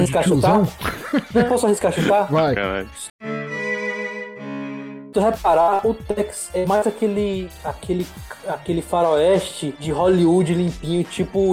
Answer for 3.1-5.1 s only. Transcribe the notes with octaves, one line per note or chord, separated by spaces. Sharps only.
D3 A3
G#3 B4
C#3 G#3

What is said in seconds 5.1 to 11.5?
tu reparar, o Tex é mais aquele, aquele, aquele faroeste de Hollywood limpinho, tipo